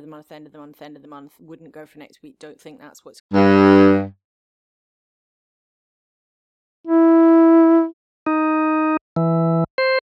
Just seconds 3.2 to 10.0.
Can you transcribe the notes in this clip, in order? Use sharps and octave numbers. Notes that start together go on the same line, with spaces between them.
G2
E4
D#4
E3
C5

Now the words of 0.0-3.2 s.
the month, end of the month, end of the month, wouldn't go for next week, don't think that's what's